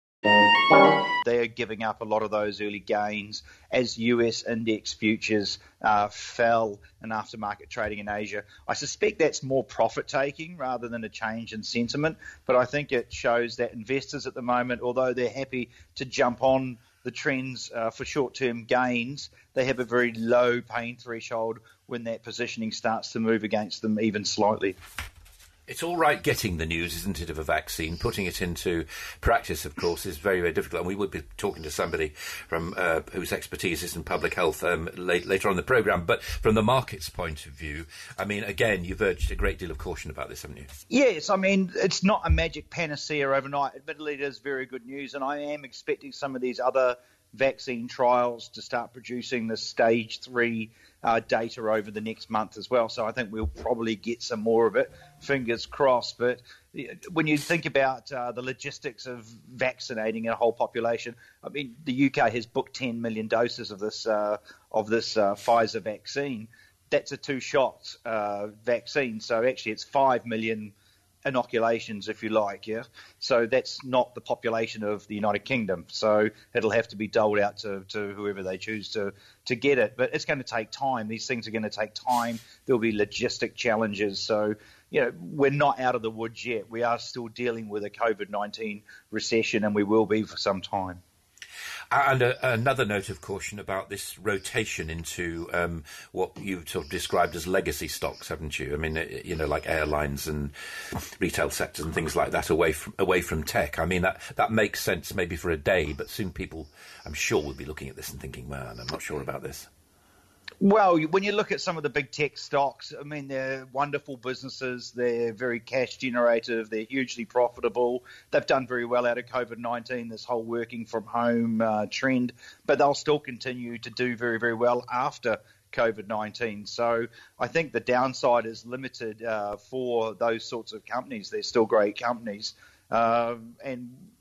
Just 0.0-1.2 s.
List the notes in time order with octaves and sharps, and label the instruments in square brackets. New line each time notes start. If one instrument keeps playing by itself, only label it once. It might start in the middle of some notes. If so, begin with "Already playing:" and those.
[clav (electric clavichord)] G#2 [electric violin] A#5
[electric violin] C#6
[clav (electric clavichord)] D#3 G3 C#4
[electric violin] B5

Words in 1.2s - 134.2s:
they're giving up a lot of those early gains as US index futures uh, fell in aftermarket trading in Asia. I suspect that's more profit taking rather than a change in sentiment. But I think it shows that investors at the moment, although they're happy to jump on the trends uh, for short term gains, they have a very low pain threshold when that positioning starts to move against them even slightly. It's all right getting the news, isn't it, of a vaccine? Putting it into practice, of course, is very, very difficult. And we will be talking to somebody from uh, whose expertise is in public health um, late, later on in the programme. But from the market's point of view, I mean, again, you've urged a great deal of caution about this, haven't you? Yes, I mean, it's not a magic panacea overnight. Admittedly, it is very good news, and I am expecting some of these other vaccine trials to start producing the stage three uh, data over the next month as well. So I think we'll probably get some more of it. Fingers crossed. But when you think about uh, the logistics of vaccinating a whole population, I mean, the UK has booked 10 million doses of this uh, of this uh, Pfizer vaccine. That's a two shot uh, vaccine. So actually, it's five million inoculations, if you like, yeah. So that's not the population of the United Kingdom. So it'll have to be doled out to, to whoever they choose to, to get it. But it's going to take time. These things are going to take time. There'll be logistic challenges. So, you know, we're not out of the woods yet. We are still dealing with a COVID 19 recession and we will be for some time. And a, another note of caution about this rotation into um, what you've sort of described as legacy stocks, haven't you? I mean, uh, you know, like airlines and retail sectors and things like that, away from away from tech. I mean, that that makes sense maybe for a day, but soon people, I'm sure, will be looking at this and thinking, "Man, I'm not sure about this." Well, when you look at some of the big tech stocks, I mean, they're wonderful businesses. They're very cash generative. They're hugely profitable. They've done very well out of COVID 19, this whole working from home uh, trend, but they'll still continue to do very, very well after COVID 19. So I think the downside is limited uh, for those sorts of companies. They're still great companies. Um, and